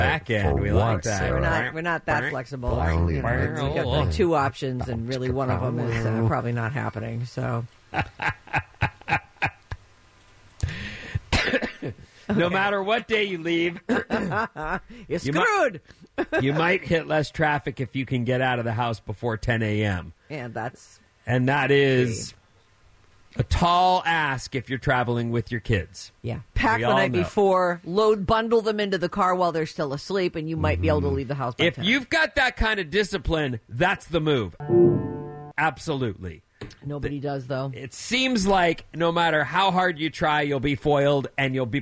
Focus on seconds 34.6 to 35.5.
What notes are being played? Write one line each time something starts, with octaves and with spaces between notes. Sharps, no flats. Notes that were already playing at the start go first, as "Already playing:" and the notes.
Already playing: D3
A#2 F3
G1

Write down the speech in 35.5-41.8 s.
Absolutely. Nobody does, though. It seems like no matter how hard you try, you'll be foiled and you'll be